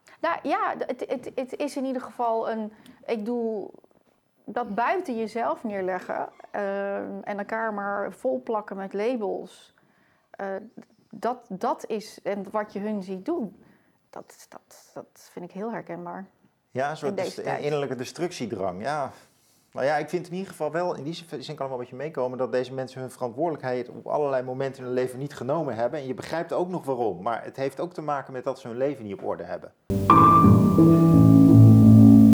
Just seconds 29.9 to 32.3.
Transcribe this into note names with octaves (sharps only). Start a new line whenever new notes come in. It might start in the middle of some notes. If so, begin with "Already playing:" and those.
Already playing: G1 G2
E3 D6
G2
E3
A1
A2
A1